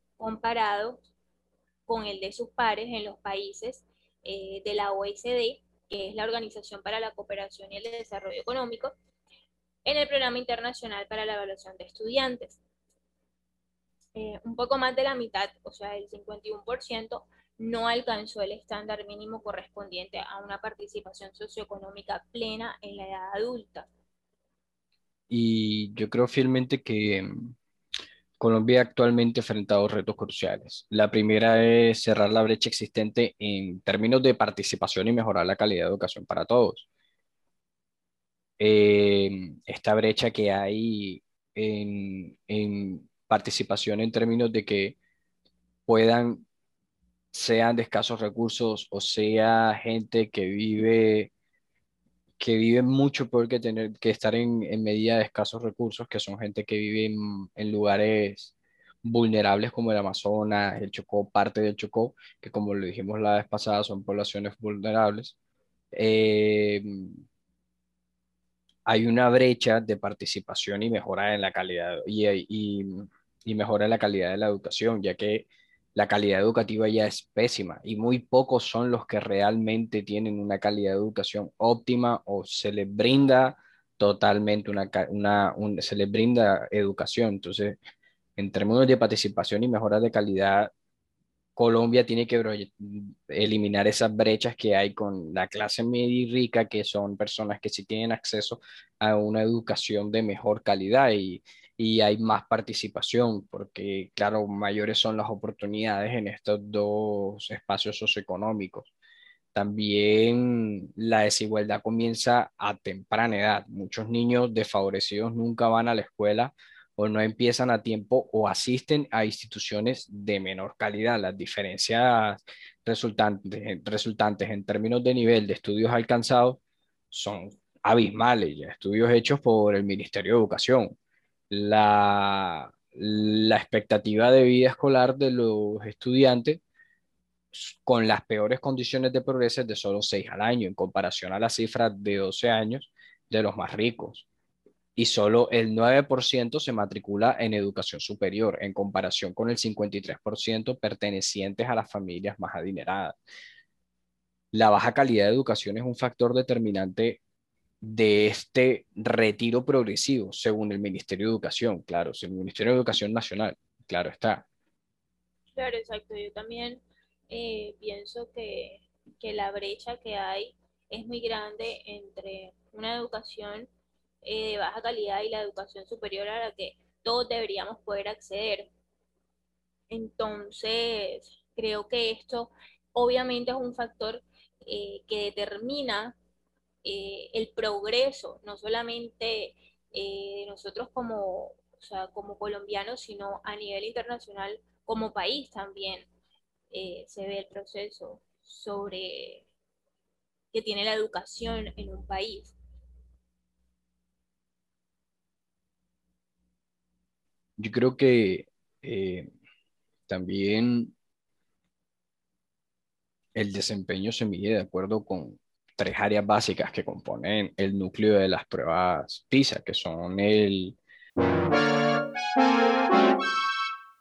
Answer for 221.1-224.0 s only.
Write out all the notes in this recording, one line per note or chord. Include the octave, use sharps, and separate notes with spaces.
F#2 A#2 D#3 E3
D3 A#3 C#5 D5 F6
F#5 G#5
A#3 C4 A4 A#4 G#5
G3 A3 C4 C#4 F4 F#4
C#6 E6 G6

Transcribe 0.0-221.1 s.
comparado con el de sus pares en los países eh, de la OECD que es la Organización para la Cooperación y el Desarrollo Económico, en el Programa Internacional para la Evaluación de Estudiantes. Eh, un poco más de la mitad, o sea, el 51%, no alcanzó el estándar mínimo correspondiente a una participación socioeconómica plena en la edad adulta. Y yo creo fielmente que Colombia actualmente enfrenta dos retos cruciales. La primera es cerrar la brecha existente en términos de participación y mejorar la calidad de educación para todos. Eh, esta brecha que hay en, en participación en términos de que puedan, sean de escasos recursos o sea gente que vive que vive mucho peor que tener que estar en, en medida de escasos recursos, que son gente que vive en, lugares vulnerables como el Amazonas, el Chocó, parte del Chocó, que como lo dijimos la vez pasada, son poblaciones vulnerables. Eh, hay una brecha de participación y mejora en la calidad y, y, y mejora en la calidad de la educación, ya que la calidad educativa ya es pésima y muy pocos son los que realmente tienen una calidad de educación óptima o se les brinda totalmente una, una se les brinda educación. Entonces, en términos de participación y mejora de calidad, Colombia tiene que eliminar esas brechas que hay con la clase media y rica, que son personas que sí tienen acceso a una educación de mejor calidad y y hay más participación, porque claro, mayores son las oportunidades en estos dos espacios socioeconómicos. También la desigualdad comienza a temprana edad. Muchos niños desfavorecidos nunca van a la escuela o no empiezan a tiempo o asisten a instituciones de menor calidad. Las diferencias resultantes, resultantes en términos de nivel de estudios alcanzados son abismales, estudios hechos por el Ministerio de Educación la, la expectativa de vida escolar de los estudiantes con las peores condiciones de progreso es de solo 6 al año, en comparación a la cifra de 12 años de los más ricos. Y solo el 9% se matricula en educación superior, en comparación con el 53% pertenecientes a las familias más adineradas. La baja calidad de educación es un factor determinante de este retiro progresivo, según el Ministerio de Educación, claro, según el Ministerio de Educación Nacional, claro está. Claro, exacto. Yo también eh, pienso que, la brecha que hay es muy grande entre una educación eh, de baja calidad y la educación superior a la que todos deberíamos poder acceder. Entonces, creo que esto obviamente es un factor eh, que determina eh, el progreso, no solamente eh, nosotros como, como colombianos, sino a nivel internacional como país también eh, se ve el proceso sobre que tiene la educación en un país. Yo creo que también el desempeño se mide de acuerdo con, tres áreas básicas que componen el núcleo de las pruebas PISA, que son el,